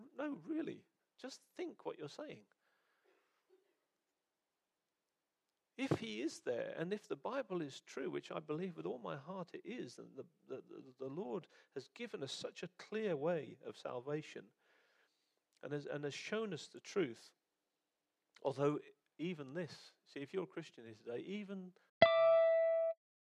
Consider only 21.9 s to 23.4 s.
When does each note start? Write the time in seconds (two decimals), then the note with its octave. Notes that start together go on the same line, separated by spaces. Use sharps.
22.02 E5 D6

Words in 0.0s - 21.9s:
no, really. Just think what you're saying. If he is there, and if the Bible is true, which I believe with all my heart it is, and the, the, the Lord has given us such a clear way of salvation and has, and has shown us the truth, although even this, see, if you're a Christian here today, even